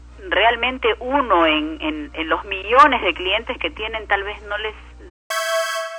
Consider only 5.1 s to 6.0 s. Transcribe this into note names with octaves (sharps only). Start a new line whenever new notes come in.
E5 C#6 G6 G#6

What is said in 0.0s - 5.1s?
realmente uno en, en, en los millones de clientes que tienen tal vez no les